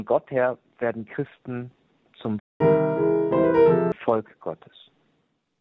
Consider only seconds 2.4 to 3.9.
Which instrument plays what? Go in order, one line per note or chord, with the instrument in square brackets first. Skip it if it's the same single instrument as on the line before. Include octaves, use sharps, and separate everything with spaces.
[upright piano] C3 D#3 G3 A#4
C#3 E3 G#3
C3 E3 G3 C5
B4
A#4
C3 F3 G#3 A4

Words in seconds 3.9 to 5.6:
Volk Gottes.